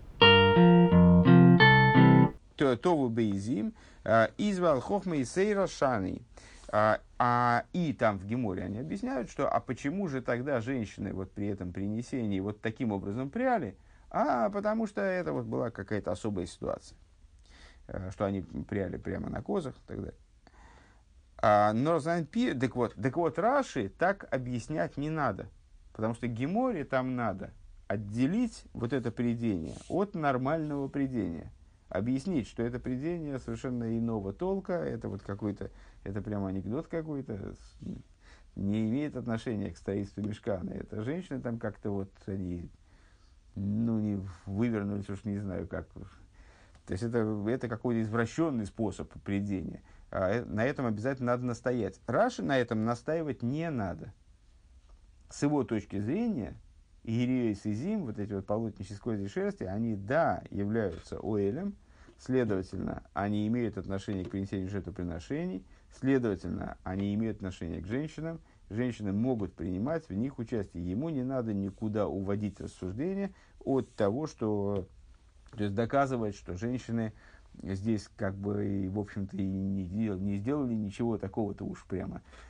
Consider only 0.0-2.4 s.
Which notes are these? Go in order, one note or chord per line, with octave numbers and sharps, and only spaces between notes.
G2 A#4
F3
F2
C3 F3
C2 A4
C3 E3 G3